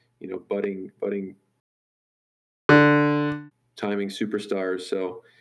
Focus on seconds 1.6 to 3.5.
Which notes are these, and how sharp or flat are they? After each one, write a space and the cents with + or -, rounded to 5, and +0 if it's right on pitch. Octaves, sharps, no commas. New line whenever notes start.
D3 +5